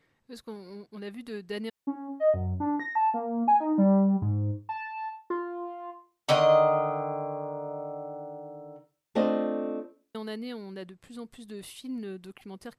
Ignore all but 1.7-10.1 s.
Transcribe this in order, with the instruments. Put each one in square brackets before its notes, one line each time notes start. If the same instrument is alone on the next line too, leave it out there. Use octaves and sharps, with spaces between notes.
[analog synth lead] C#4
D#5
F#2
D4
A#6
A5
A#3
G#5
D#4
G3
G#2
A5
F4
[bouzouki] D3 D#3 D#5
[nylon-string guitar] A3 C4 D4 F4 D#5